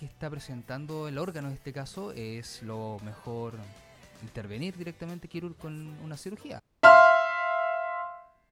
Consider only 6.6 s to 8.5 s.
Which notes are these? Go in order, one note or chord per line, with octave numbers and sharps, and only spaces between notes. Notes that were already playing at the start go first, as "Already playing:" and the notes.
E5 F5 C6 F6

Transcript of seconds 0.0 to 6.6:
que está presentando el órgano en este caso, es lo mejor intervenir directamente quirúr- con una cirugía,